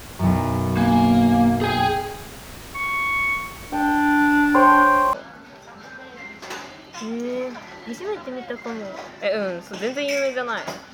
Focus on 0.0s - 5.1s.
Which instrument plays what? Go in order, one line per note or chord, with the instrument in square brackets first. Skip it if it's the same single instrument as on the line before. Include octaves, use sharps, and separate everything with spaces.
[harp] B1 F#2
[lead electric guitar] A#3 [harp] G#5
[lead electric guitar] G#4 G#5 [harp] G5
[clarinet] C#6
[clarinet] D4 [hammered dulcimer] G5
[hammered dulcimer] C5 C#5 G5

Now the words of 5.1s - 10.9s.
へえ初めて見たかも。えうんそう全然有名じゃない